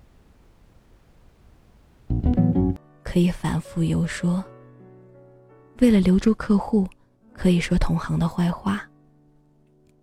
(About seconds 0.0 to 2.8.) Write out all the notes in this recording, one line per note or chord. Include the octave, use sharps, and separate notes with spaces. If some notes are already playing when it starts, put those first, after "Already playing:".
A#1
D#1 C#2 A#3 B3
A2 E3 F#3 B3
G#1 F#2 F#3 C#4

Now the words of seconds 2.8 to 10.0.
可以反复游说；为了留住客户，可以说同行的坏话。